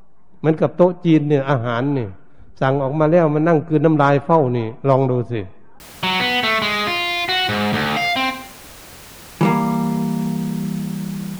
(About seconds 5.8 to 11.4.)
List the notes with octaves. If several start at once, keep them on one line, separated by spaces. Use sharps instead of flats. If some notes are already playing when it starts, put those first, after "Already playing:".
F#3
B3
A3
G#3
F4
F#4
G#2
D2
F5
C4
E3 G3 A#3